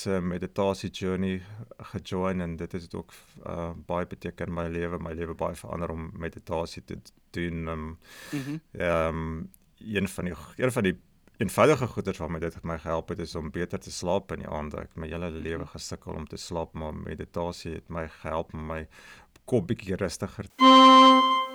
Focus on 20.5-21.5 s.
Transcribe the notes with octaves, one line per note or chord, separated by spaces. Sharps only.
C4 C6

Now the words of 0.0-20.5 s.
se meditasie journey gejoin en dit het ook uh, baie beteken in my lewe, my lewe baie verander om meditasie te doen. Um mm -hmm. um een van die een van die eenvoudige goeders wat my dit my gehelp het is om beter te slaap in die aand. Ek my hele lewe mhm. gesukkel om te slaap, maar meditasie het my gehelp om my kop bietjie rustiger